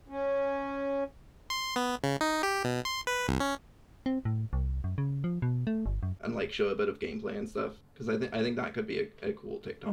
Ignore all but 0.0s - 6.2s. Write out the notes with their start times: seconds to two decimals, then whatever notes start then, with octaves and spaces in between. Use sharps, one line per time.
0.08 C#4
1.50 C6
1.76 B3
2.04 C#3
2.21 D#4
2.43 G4
2.64 B2
2.85 C6
3.07 B4
3.28 C2
3.40 C#4
4.06 C4
4.25 A2
4.53 C2
4.84 F#2
4.98 C#3
5.24 F3
5.42 B2
5.67 A3
5.86 G1
6.03 F#2